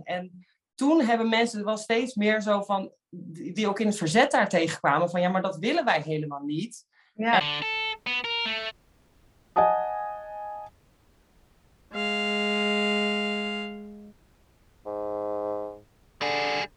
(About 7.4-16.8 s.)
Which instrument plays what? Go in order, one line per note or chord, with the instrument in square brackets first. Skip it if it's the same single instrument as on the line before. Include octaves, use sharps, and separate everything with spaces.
[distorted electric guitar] D3
A4
B3
A#4
A3
[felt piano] D#5 F#5 G#5 A5 D#6
[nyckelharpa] G#3 F5
[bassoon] G#2
[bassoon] D3 [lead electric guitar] G3 G#4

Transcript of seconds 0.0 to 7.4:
En toen hebben mensen wel steeds meer zo van, die ook in het verzet daar tegenkwamen, van ja, maar dat willen wij helemaal niet. Ja.